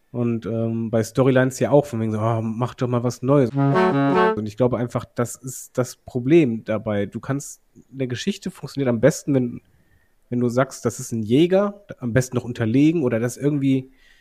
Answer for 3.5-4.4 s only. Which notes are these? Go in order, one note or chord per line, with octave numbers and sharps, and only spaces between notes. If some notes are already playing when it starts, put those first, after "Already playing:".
C#3
F#3 A3
C#3
F#3 A3